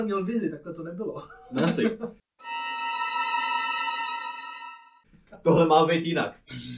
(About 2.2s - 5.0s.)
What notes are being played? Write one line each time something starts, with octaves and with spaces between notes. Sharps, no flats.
A#5 B5 E6